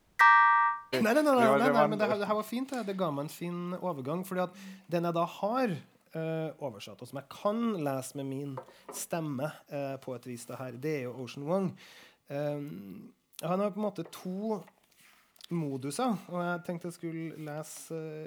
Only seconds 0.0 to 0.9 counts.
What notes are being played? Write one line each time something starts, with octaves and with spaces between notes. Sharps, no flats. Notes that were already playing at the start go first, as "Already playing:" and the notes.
A#5 D6 G6 A#6 B6